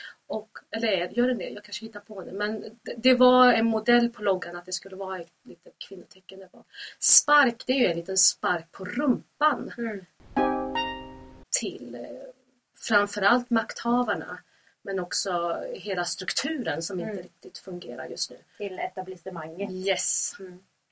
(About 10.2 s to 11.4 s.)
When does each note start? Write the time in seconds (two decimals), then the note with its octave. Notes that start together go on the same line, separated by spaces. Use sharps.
10.37 C4 D#4 G4 G#5
10.75 A#5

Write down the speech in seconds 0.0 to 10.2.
Och, eller gör den det? Jag kanske hittar på det. Men det, det var en modell på loggan att det skulle vara ett litet kvinnotecken. Det var. Spark, det är ju en liten spark på rumpan Mm.